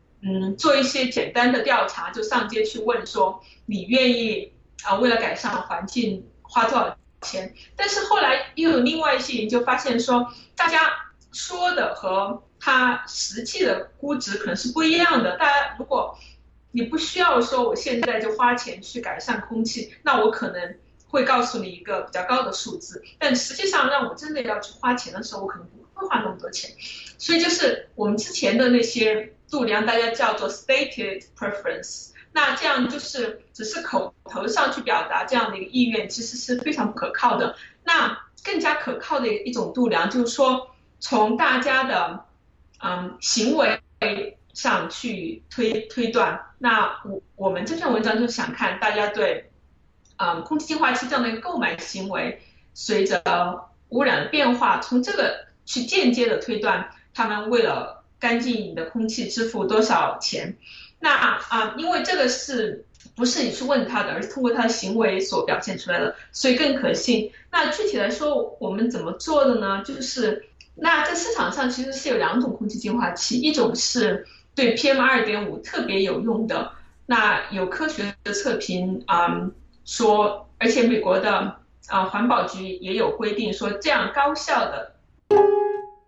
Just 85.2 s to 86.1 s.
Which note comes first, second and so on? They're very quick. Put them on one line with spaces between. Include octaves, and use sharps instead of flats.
G#4 G4 G#5